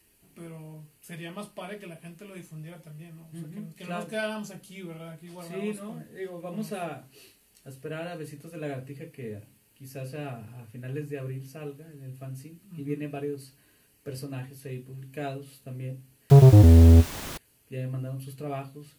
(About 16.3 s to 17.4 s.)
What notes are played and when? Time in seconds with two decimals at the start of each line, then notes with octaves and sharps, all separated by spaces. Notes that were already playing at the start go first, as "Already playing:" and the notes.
16.31 C#3
16.42 C3
16.52 G#2
16.63 E2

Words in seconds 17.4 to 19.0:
Ya me mandaron sus trabajos.